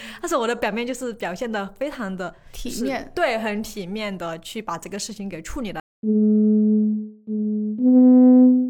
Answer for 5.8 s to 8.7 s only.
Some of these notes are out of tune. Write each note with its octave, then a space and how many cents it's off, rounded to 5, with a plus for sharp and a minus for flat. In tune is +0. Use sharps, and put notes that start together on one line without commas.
G#3 +45
G#3 +35
B3 +40